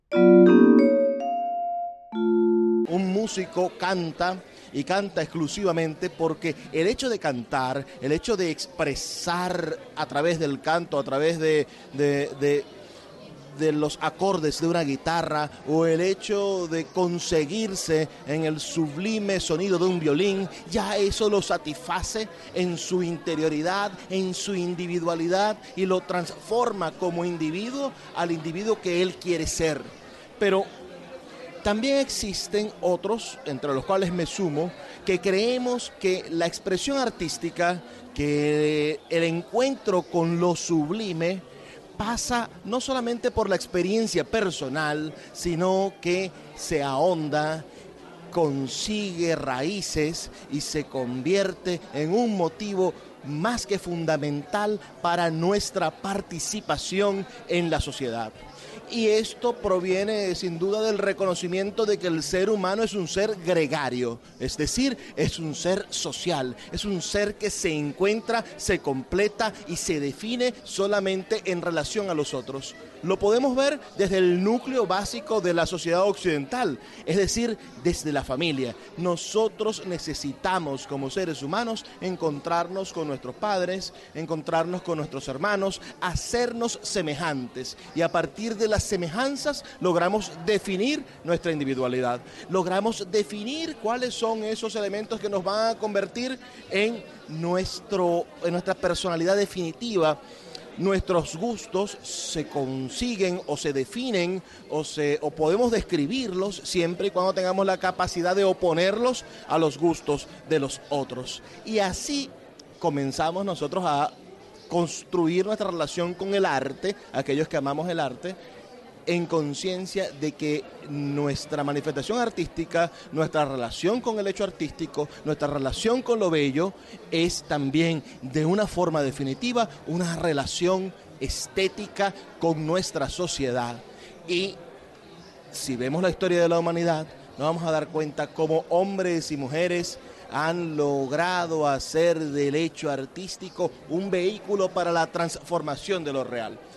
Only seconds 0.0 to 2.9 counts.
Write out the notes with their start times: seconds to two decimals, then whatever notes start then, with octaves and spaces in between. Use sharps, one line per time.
0.12 F#3 B3 F4 D5
0.45 A#3 B3 C#4 D#4 G4 A4
0.79 C#5
1.20 F5
2.12 A3 F4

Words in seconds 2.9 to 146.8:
Un músico canta y canta exclusivamente porque el hecho de cantar, el hecho de expresar a través del canto, a través de, de, los acordes de una guitarra o el hecho de conseguirse en el sublime sonido de un violín, ya eso lo satisface en su interioridad, en su individualidad y lo transforma como individuo al individuo que él quiere ser. Pero también existen otros, entre los cuales me sumo, que creemos que la expresión artística, que el encuentro con lo sublime, pasa no solamente por la experiencia personal, sino que se ahonda, consigue raíces y se convierte en un motivo más que fundamental para nuestra participación en la sociedad y esto proviene sin duda del reconocimiento de que el ser humano es un ser gregario, es decir, es un ser social, es un ser que se encuentra, se completa y se define solamente en relación a los otros. Lo podemos ver desde el núcleo básico de la sociedad occidental, es decir, desde la familia. Nosotros necesitamos como seres humanos encontrarnos con nuestros padres, encontrarnos con nuestros hermanos, hacernos semejantes y a partir de la semejanzas logramos definir nuestra individualidad, logramos definir cuáles son esos elementos que nos van a convertir en, nuestro, en nuestra personalidad definitiva nuestros gustos se consiguen o se definen o, se, o podemos describirlos siempre y cuando tengamos la capacidad de oponerlos a los gustos de los otros. Y así comenzamos nosotros a construir nuestra relación con el arte, aquellos que amamos el arte, en conciencia de que nuestra manifestación artística, nuestra relación con el hecho artístico, nuestra relación con lo bello, es también de una forma definitiva una relación estética con nuestra sociedad. Y si vemos la historia de la humanidad, nos vamos a dar cuenta cómo hombres y mujeres han logrado hacer del hecho artístico un vehículo para la transformación de lo real.